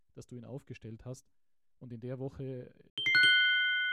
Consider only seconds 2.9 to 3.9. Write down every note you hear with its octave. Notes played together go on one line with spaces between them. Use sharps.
G7
C7
F#6
G7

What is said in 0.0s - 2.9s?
dass du ihn aufgestellt hast. Und in der Woche,